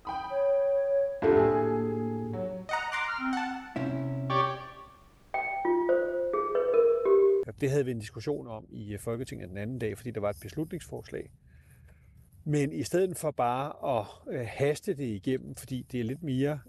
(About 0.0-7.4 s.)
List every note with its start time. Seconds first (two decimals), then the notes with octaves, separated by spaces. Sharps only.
0.05 G5 B5 D#6
0.30 C#5
1.22 C2 D4 F4 G4 A4
1.36 A2 A#3 G#4 G#5
2.33 F#3
2.69 D#5 F#5 A#5
2.92 A#5 C6 D6 F#6
3.08 F6
3.20 C4
3.33 F#5 A5
3.76 C3 C#4 E4
4.30 G4 C#5 D5
5.34 G5
5.65 F4
5.89 C5
6.33 G#4
6.55 B4
6.74 A#4
7.05 G4